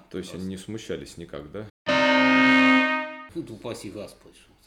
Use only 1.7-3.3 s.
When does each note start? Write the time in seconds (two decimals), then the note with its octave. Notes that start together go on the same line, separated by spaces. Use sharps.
1.89 C4 D#4 D5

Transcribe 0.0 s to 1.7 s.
То есть они не смущались никак, да?